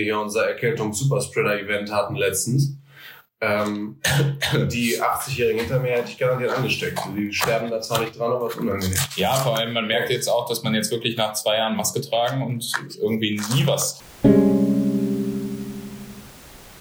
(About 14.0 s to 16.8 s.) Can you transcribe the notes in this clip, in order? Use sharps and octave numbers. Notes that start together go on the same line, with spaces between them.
C3 G3 G#3 C#4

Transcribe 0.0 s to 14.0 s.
hier unser Erkältungs-Superspreader-Event hatten letztens, ähm, die 80-Jährigen hinter mir hätte ich garantiert angesteckt. Die sterben da zwar nicht dran, aber es ist unangenehm. ja, vor allem, man merkt jetzt auch, dass man jetzt wirklich nach zwei Jahren Maske tragen und irgendwie nie was